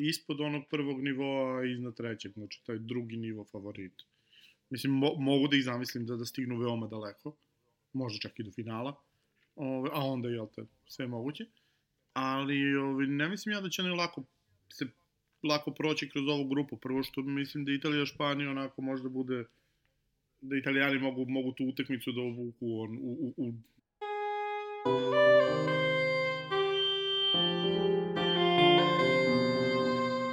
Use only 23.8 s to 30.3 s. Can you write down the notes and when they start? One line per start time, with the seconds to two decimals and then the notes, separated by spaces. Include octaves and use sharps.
24.02 G#4
24.85 C3 B4
25.12 D5
25.26 C3
25.40 C5
25.47 D#3
25.68 C5
26.51 G4
27.34 F3
27.63 G3
27.75 G#3
28.16 F3 G4
28.37 F4
28.57 D3 F4
28.79 C5
28.99 C3 C5
29.27 B2
29.55 C3
29.82 B2